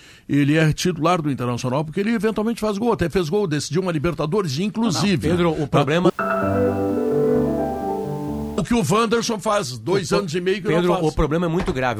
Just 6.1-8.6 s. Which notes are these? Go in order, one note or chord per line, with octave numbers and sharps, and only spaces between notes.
G3 E5 E6
E5 E6
G2 D4 D5
B3 B4
D4 G4
B3
A4
D3 A4
B3 B4
D2 D4 D5
E4 E5
D4 G4 G5
G4 G5
G3
A4 A5
D3
D2